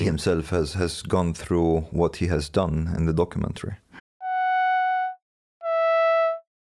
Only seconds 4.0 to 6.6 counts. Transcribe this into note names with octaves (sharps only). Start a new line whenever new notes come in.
F#5
E5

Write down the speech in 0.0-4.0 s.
he himself has, has gone through what he has done in the documentary.